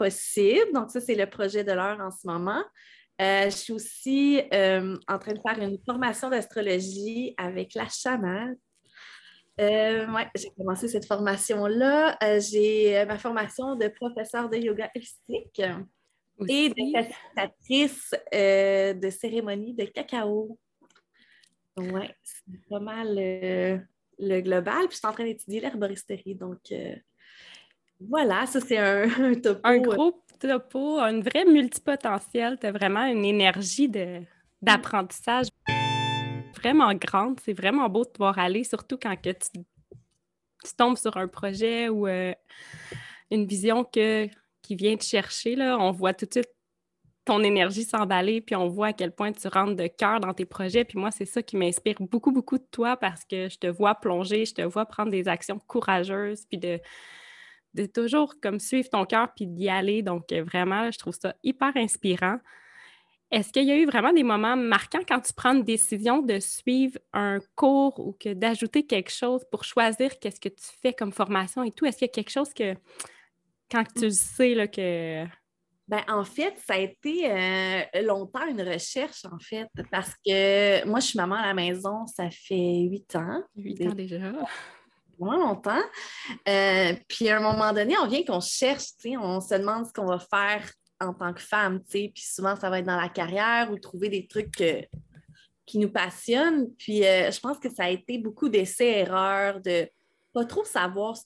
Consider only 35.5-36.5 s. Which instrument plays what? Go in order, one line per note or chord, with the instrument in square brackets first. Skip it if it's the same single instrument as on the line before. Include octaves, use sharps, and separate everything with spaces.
[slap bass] A#2 C#3 [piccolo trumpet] A5